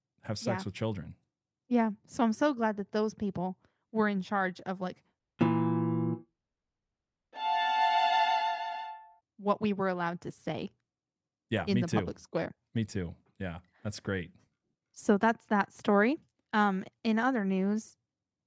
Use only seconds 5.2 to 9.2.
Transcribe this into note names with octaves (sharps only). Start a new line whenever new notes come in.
A#2 E3
F5 F#5 A5